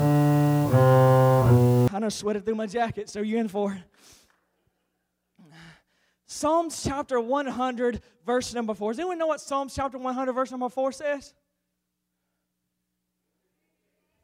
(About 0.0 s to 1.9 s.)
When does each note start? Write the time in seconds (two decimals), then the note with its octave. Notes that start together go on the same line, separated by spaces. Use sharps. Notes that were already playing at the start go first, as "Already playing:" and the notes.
Already playing: D3
0.69 C3
1.45 B2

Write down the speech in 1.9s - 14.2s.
I know sweated through my jacket, so you in for it. Psalms chapter 100, verse number 4. Does anyone know what Psalms chapter 100, verse number 4 says?